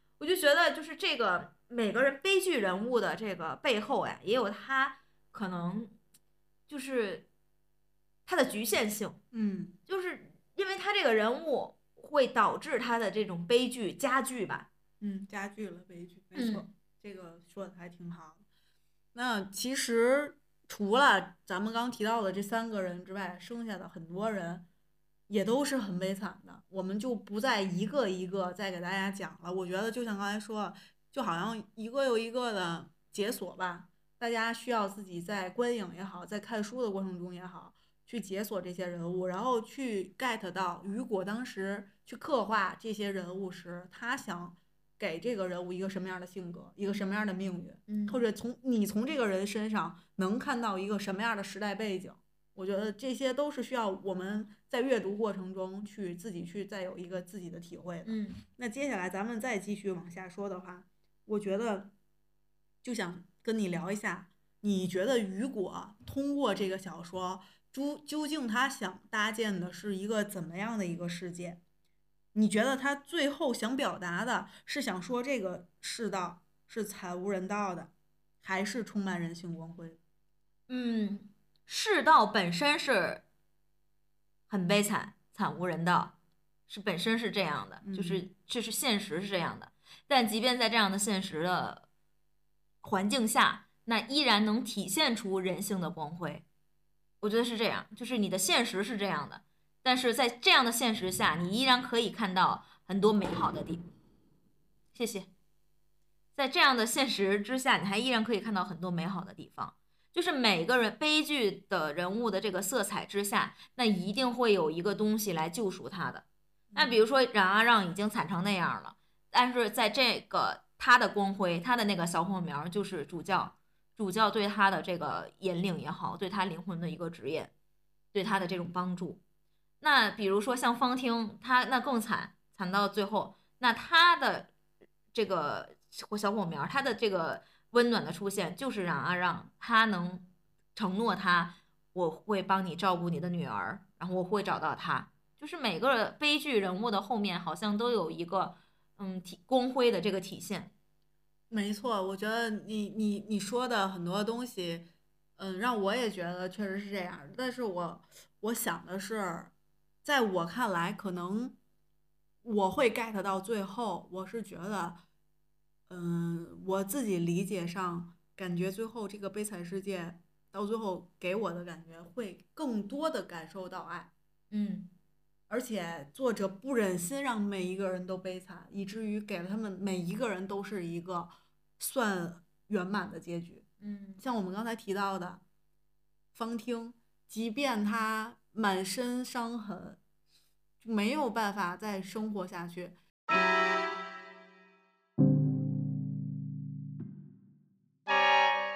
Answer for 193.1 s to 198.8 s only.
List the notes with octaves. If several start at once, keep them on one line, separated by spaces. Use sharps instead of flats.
F#3 E4 G4 A#5 E6 D#7
A#2 D3 G3 C4
G3 C4 C#5 D5 G#5 A#5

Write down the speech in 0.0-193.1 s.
我就觉得就是这个。每个人悲剧人物的这个背后呀，也有他可能就是他的局限性，嗯，就是因为他这个人物会导致他的这种悲剧加剧吧，嗯，加剧了悲剧，没错，这个说的还挺好。那其实除了咱们刚提到的这三个人之外，剩下的很多人也都是很悲惨的，我们就不再一个一个再给大家讲了。我觉得就像刚才说。就好像一个又一个的解锁吧，大家需要自己在观影也好，在看书的过程中也好，去解锁这些人物，然后去 get 到雨果当时去刻画这些人物时，他想 给这个人物一个什么样的性格，一个什么样的命运，嗯，或者从你从这个人身上能看到一个什么样的时代背景。我觉得这些都是需要我们在阅读过程中去自己去再有一个自己的体会的。嗯，那接下来咱们再继续往下说的话。我觉得就想跟你聊一下，你觉得雨果通过这个小说，究究竟他想搭建的是一个怎么样的一个世界？你觉得他最后想表达的是想说这个世道是惨无人道的，还是充满人性光辉？嗯，世道本身是很悲惨、惨无人道，是本身是这样的，就是这是现实是这样的。但即便在这样的现实的环境下，那依然能体现出人性的光辉。我觉得是这样，就是你的现实是这样的，但是在这样的现实下，你依然可以看到很多美好的地方。谢谢。在这样的现实之下，你还依然可以看到很多美好的地方。就是每个人悲剧的人物的这个色彩之下，那一定会有一个东西来救赎他的。那比如说冉阿让已经惨成那样了。但是在这个他的光辉，他的那个小火苗，就是主教，主教对他的这个引领也好，对他灵魂的一个指引，对他的这种帮助。那比如说像方汀，他那更惨，惨到最后，那他的这个小火苗，他的这个温暖的出现，就是让阿让他能承诺他，我会帮你照顾你的女儿，然后我会找到他。就是每个悲剧人物的后面，好像都有一个。嗯，体光辉的这个体现，没错，我觉得你你你说的很多东西，嗯，让我也觉得确实是这样。但是我我想的是，在我看来，可能 我会 get 到最后，我是觉得，嗯，我自己理解上感觉最后这个悲惨世界到最后给我的感觉会更多的感受到爱，嗯。而且作者不忍心让每一个人都悲惨，以至于给了他们每一个人都是一个算圆满的结局。嗯，像我们刚才提到的方听，即便他满身伤痕，没有办法再生活下去，